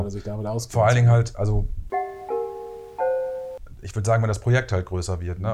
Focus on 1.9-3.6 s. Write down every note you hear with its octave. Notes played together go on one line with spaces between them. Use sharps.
G4 D#5 F#5
G4 A#4 G#5
C5 C#5 F#5 A5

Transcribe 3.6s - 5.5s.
ich würde sagen, wenn das Projekt halt größer wird, ne?